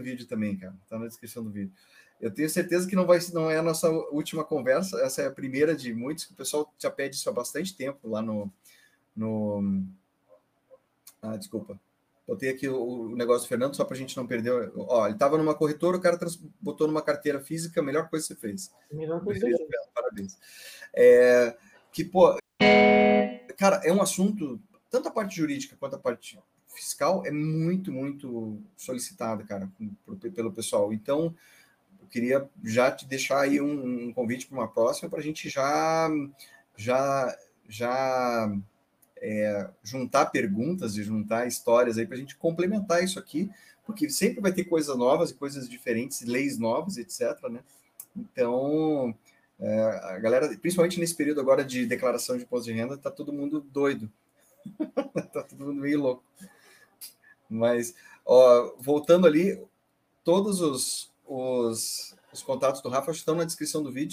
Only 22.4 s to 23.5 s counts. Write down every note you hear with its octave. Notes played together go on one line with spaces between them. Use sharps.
G#3 B3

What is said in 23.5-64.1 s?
cara, é um assunto, tanto a parte jurídica quanto a parte fiscal, é muito, muito solicitada, cara, pelo pessoal. Então, eu queria já te deixar aí um, um convite para uma próxima, para a gente já, já, já é, juntar perguntas e juntar histórias aí para a gente complementar isso aqui, porque sempre vai ter coisas novas e coisas diferentes, leis novas, etc. Né? Então, É, a galera, principalmente nesse período agora de declaração de imposto de renda, tá todo mundo doido. tá todo mundo meio louco. Mas, ó, voltando ali, todos os, os, os, contatos do Rafa estão na descrição do vídeo,